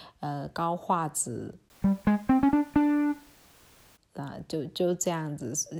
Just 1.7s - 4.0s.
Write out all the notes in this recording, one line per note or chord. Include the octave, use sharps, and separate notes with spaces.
G3
G#3
C4
C#4
D4
D4